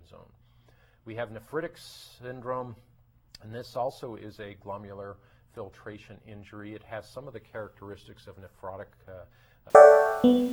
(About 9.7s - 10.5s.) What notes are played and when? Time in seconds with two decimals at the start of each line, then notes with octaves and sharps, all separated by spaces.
9.75 A4 C#5 D5 E5 F#5 G5
10.24 B3